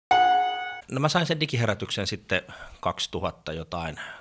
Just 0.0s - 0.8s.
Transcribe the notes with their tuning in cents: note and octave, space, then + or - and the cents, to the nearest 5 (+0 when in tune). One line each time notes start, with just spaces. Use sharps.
G#4 +0 F#5 -20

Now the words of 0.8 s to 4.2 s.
No mä sain sen digiherätyksen sitten 2000 jotain